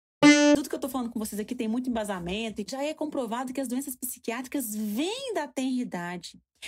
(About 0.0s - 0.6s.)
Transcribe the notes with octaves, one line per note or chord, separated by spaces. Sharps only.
D4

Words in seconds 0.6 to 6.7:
tudo que eu estou falando com vocês aqui tem muito embasamento, e já é comprovado que as doenças psiquiátricas vêm da tenridade.